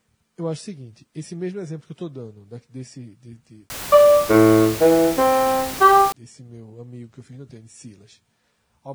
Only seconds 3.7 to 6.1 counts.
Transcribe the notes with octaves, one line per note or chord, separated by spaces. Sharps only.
D5
A2
E3
C4
G4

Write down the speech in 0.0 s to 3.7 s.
eu acho o seguinte, esse mesmo exemplo que eu estou dando, da- desse, de- de-